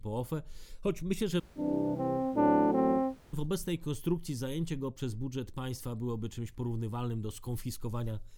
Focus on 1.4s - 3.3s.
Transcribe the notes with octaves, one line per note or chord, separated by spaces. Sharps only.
C2 C3 E3 D4
C4
A1 A2 F#3 C4 D4
C4